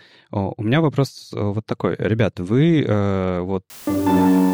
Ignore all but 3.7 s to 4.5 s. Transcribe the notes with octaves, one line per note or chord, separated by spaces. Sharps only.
G2 D4
F#2 A5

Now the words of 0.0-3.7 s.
О, у меня вопрос э, вот такой. Ребят, вы э, вот